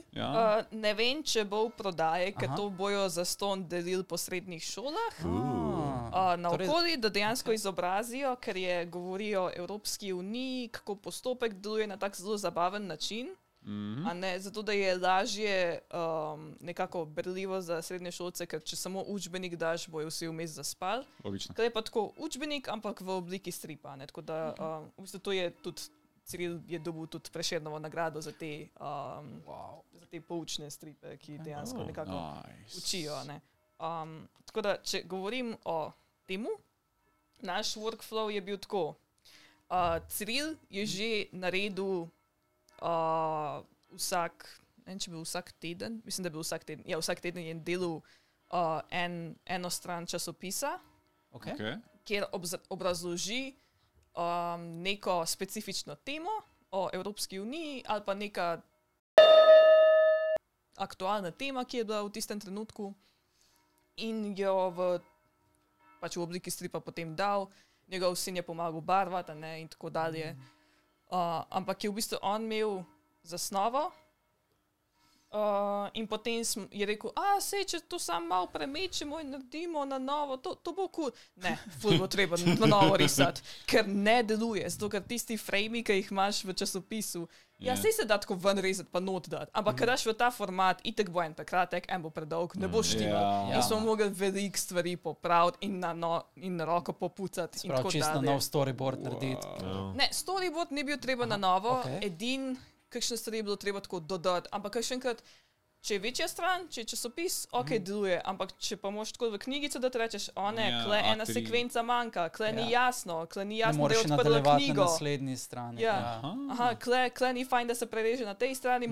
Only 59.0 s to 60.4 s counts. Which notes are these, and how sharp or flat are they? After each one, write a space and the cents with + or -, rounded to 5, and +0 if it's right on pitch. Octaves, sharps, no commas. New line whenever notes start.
D#5 +25